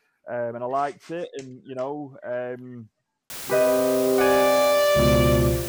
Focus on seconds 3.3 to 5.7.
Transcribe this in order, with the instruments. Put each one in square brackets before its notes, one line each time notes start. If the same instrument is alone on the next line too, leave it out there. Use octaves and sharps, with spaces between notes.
[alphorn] C3 [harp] G4 B4 D#5
[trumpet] D5 [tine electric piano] F#5 G#5
[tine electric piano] C#2 B2 [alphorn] F3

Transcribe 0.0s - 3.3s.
um, and I liked it, and you know, um,